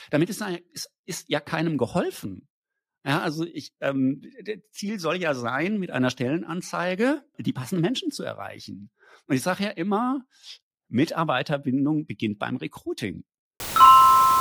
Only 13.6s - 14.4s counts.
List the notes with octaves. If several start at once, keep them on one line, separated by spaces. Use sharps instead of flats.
B5 C6 E6